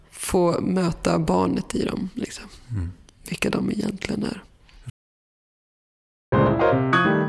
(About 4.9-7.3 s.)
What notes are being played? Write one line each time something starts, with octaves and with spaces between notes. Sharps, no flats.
G1 C#2 A#2 G#3 C5
E4
F#4 A#4 C5 C#5 D#5 F5
C3
F3 C#6 D#6 F#6 G#6
D#3 G3 A3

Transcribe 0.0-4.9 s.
få möta barnet i dem. Liksom. Vilka de egentligen är. Det